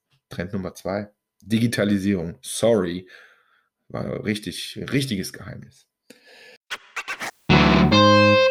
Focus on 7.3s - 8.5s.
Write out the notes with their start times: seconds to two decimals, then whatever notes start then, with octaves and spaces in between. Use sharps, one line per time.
7.50 D2 E3 F#3
7.92 G#2 C5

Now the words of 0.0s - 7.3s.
Trend Nummer zwei, Digitalisierung. Sorry, war richtig, richtiges Geheimnis.